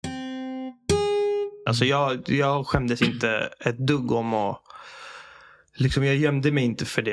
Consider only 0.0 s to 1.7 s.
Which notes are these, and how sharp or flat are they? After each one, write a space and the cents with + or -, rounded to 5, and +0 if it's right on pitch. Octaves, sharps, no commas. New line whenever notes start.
C4 -10
G#4 -20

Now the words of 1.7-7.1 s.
Alltså jag, jag skämdes inte ett dugg om att Liksom jag gömde mig inte för det.